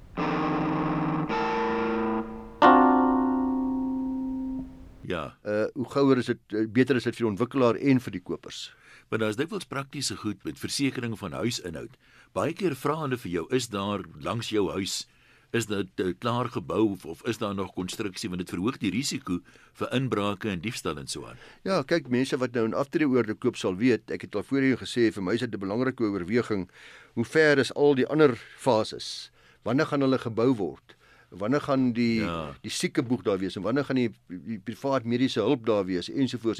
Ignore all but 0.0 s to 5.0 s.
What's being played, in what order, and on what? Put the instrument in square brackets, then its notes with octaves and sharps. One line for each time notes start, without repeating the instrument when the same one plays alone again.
[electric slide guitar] F2 D3 D#3
A2 A#4 A5
[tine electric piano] C4 A#5 [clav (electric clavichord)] D4 F4 F#4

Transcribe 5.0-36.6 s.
Ja. Uh hoe gouer is dit uh, beter is dit vir die ontwikkelaar en vir die kopers. Want daar is dikwels praktiese goed met versekerings van huisinhoud. Baie keer vra hulle vir jou, is daar langs jou huis is dit uh, klaar gebou of, of is daar nog konstruksie want dit verhoog die risiko vir inbrake en diefstal en so aan. Ja, kyk mense wat nou 'n aftreeoorde koop sal weet, ek het al voorheen gesê vir my is dit 'n belangrike oorweging hoe ver is al die ander fases? Wanneer gaan hulle gebou word? Wanneer gaan die ja. die siekeboek daar wees en wanneer gaan die, die privaat mediese hulp daar wees ensovoorts